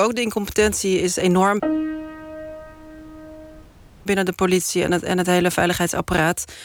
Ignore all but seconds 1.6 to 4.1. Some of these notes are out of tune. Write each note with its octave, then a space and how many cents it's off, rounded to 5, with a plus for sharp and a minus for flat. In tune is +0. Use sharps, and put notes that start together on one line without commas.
D#4 +5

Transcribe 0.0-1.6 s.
ook. De incompetentie is enorm